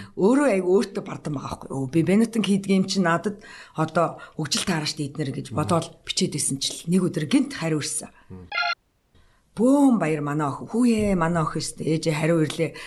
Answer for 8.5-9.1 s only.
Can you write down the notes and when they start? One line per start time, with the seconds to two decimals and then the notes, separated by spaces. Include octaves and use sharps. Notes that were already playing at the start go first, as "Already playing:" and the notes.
8.52 G#5
8.55 F5
8.57 F6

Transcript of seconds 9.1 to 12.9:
Бөөм баяр манай охин хүүе манай охин шүү дээ. Ээжээ хариу ирлээ.